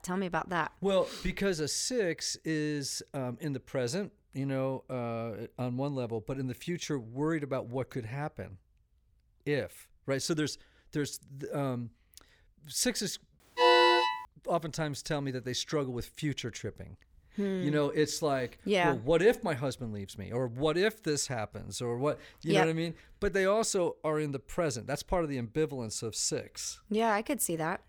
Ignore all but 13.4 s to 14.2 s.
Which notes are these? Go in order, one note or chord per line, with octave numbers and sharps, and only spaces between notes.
F4 B4 A5 B5